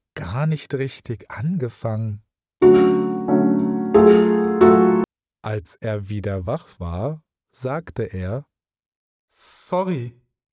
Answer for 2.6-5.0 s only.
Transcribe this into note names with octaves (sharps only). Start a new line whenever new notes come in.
D3 F#3 A3 C#4 F#4
D3 F#3 A3 C#4
F#3 A3 F4 G#4 A4
F#3 A3 F4 F#4 A4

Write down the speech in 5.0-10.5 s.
Als er wieder wach war, sagte er, Sorry,